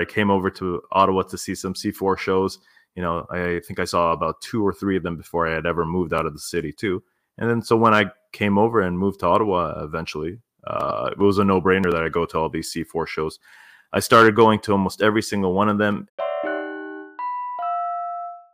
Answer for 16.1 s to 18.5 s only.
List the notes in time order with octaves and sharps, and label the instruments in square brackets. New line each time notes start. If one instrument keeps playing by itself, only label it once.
[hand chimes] C#5 D5 E5 F#5 C6
D#4 G4 F#6
B5
F5 E6